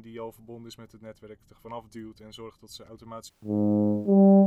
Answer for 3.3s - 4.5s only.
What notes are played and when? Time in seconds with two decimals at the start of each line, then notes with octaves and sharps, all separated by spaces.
3.45 G#2
4.07 G3